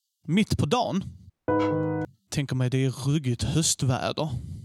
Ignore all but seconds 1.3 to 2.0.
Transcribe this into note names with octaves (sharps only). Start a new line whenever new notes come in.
G#2 B4
D#3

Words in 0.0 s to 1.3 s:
mitt på dagen.